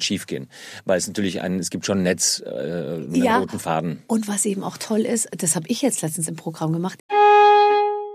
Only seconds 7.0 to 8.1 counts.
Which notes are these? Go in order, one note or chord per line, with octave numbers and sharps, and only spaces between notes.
G#4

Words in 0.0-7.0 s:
schief gehen, weil es natürlich ein, es gibt schon ein Netz, äh, einen roten Faden. Und was eben auch toll ist, das habe ich jetzt letztens im Programm gemacht.